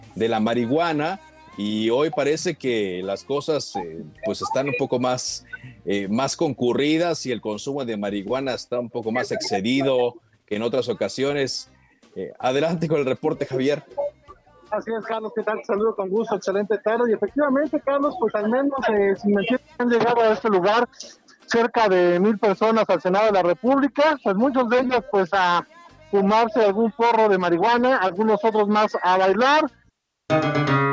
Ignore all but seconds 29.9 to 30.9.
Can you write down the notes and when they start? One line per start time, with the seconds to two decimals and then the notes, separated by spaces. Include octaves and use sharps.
30.30 D#3
30.42 D3
30.55 D3
30.67 C#3